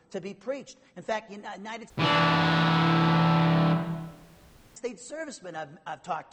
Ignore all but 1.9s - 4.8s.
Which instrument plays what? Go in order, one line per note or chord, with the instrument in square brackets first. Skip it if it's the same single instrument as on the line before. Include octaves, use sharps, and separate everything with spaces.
[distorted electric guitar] E3 D4